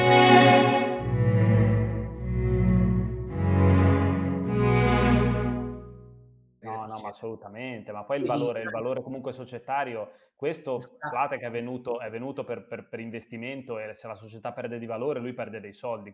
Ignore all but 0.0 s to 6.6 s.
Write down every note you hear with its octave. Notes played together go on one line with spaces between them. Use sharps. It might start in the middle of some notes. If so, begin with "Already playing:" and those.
Already playing: B2 G#3 C#4 F#4
B1 A2 E3
B1 A2 F#3
F#2 C#3 E3 G#3
B1 B2 G#3 B3